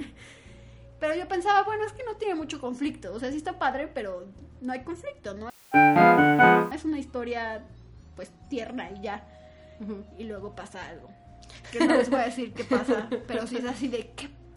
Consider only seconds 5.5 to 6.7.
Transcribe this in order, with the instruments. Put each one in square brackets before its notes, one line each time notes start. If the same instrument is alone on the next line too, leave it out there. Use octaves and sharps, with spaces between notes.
[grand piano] D3 [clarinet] G5
[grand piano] F3 G#3 B3 [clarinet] F5
[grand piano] D3 [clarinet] F#5
[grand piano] F3 G#3 B3 [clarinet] F#5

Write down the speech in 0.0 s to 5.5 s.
pero yo pensaba, bueno, es que no tiene mucho conflicto. O sea, sí está padre, pero no hay conflicto, ¿no?